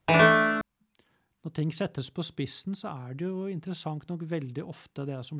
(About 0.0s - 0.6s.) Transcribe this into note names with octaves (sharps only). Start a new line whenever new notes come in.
E3
D4
A3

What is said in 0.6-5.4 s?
Når ting settes på spissen, så er det jo interessant nok veldig ofte det som